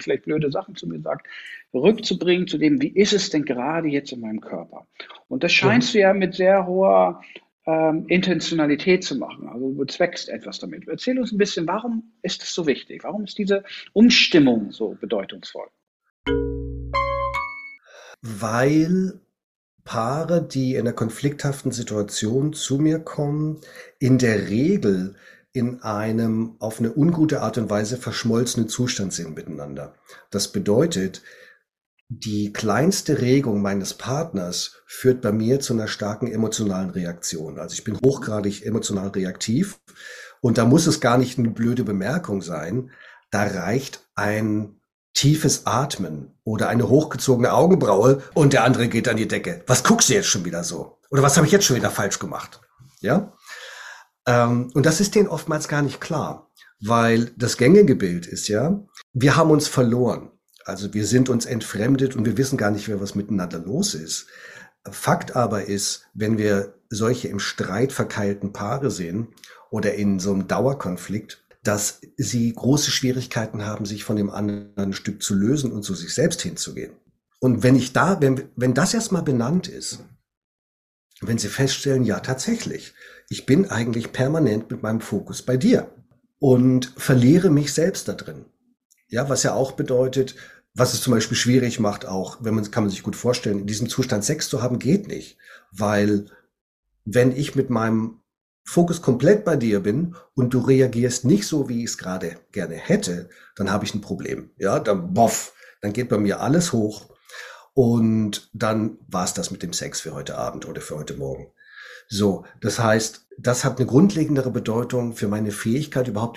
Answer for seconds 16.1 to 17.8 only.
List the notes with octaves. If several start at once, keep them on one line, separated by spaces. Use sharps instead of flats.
B1 B2 C#4 G#4 A#4
C#5 C6 C#6
B5 C#6 D6 C#7